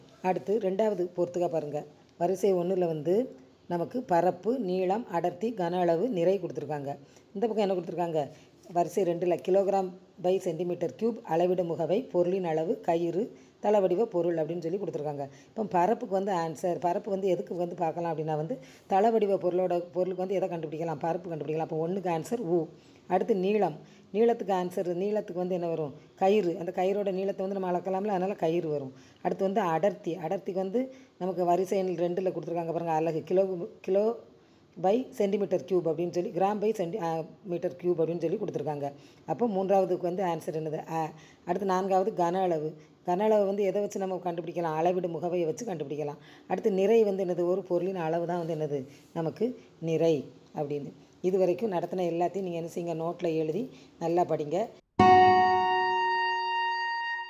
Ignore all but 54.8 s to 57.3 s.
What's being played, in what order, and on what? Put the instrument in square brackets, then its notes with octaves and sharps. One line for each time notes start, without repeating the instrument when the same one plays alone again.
[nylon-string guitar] F#4 [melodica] A#5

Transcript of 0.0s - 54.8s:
அடுத்து ரெண்டாவது பொறுத்துக்க பாருங்கள் வரிசை ஒன்றில் வந்து நமக்கு பரப்பு நீளம் அடர்த்தி கன அளவு நிறை கொடுத்துருக்காங்க. இந்த பக்கம் என்ன கொடுத்துருக்காங்க? வரிசை ரெண்டில் கிலோகிராம் பை சென்டிமீட்டர் கியூப் அளவிடும் முகவை பொருளின் அளவு கயிறு தளவடிவ பொருள் அப்படின்னு சொல்லி கொடுத்துருக்காங்க. இப்போ பரப்புக்கு வந்து ஆன்சர் பரப்பு வந்து எதுக்கு வந்து பார்க்கலாம் அப்படின்னா வந்து தளவடிவ பொருளோட பொருளுக்கு வந்து எதை கண்டுபிடிக்கலாம்? பரப்பு கண்டுபிடிக்கலாம். அப்போ ஒன்றுக்கு ஆன்சர் ஊ அடுத்து நீளம். நீளத்துக்கு ஆன்சர் நீளத்துக்கு வந்து என்ன வரும்? கயிறு. அந்த கயிறோட நீளத்தை வந்து நம்ம அளக்கலாம்ல அதனால் கயிறு வரும். அடுத்து வந்து அடர்த்தி. அடர்த்திக்கு வந்து நமக்கு வரிசை ரெண்டில் கொடுத்துருக்காங்க பாருங்கள் அலகு kilo kilo by centimetre cube அப்படின்னு சொல்லி gram by centi metre cube அப்படின்னு சொல்லி கொடுத்துருக்காங்க. அப்போ மூன்றாவதுக்கு வந்து ஆன்சர் என்னது? அடுத்து நான்காவது கன அளவு. கன அளவு வந்து எதை வச்சு நம்ம கண்டுபிடிக்கலாம்? அளவிடு முகவையை வச்சு கண்டுபிடிக்கலாம். அடுத்து நிறை வந்து என்னது? ஒரு பொருளின் அளவு தான் வந்து என்னது? நமக்கு நிறை அப்படின்னு. இது வரைக்கும் நடத்தின எல்லாத்தையும் நீங்கள் என்ன செய்யுங்க? நோட்டில் எழுதி நல்லா படிங்க.